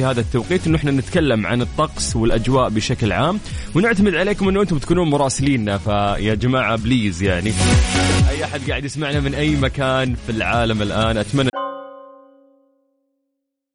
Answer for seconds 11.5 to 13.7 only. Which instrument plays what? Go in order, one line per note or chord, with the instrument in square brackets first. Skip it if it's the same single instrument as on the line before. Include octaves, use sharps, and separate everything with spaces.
[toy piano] C#4 C5 C#5 G5 C6 D#6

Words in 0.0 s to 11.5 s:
هذا التوقيت إنه إحنا نتكلم عن الطقس والأجواء بشكل عام ونعتمد عليكم إنه أنتم تكونون مراسليننا فيا جماعة please يعني. أي أحد قاعد يسمعنا من أي مكان في العالم الآن أتمنى